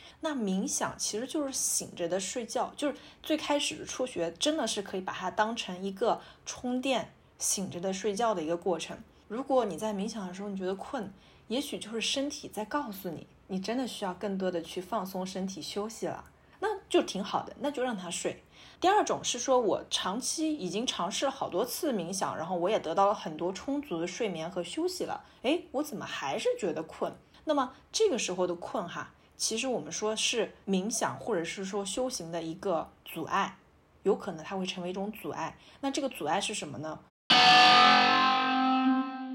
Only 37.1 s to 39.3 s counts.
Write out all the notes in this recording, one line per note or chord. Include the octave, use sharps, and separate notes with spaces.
C4 F#5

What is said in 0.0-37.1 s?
那冥想其实就是醒着的睡觉，就是最开始的初学真的是可以把它当成一个充电、醒着的睡觉的一个过程。如果你在冥想的时候你觉得困，也许就是身体在告诉你。你真的需要更多的去放松身体休息了，那就挺好的，那就让他睡。第二种是说，我长期已经尝试了好多次冥想，然后我也得到了很多充足的睡眠和休息了，诶，我怎么还是觉得困？那么这个时候的困哈，其实我们说是冥想或者是说修行的一个阻碍，有可能它会成为一种阻碍。那这个阻碍是什么呢？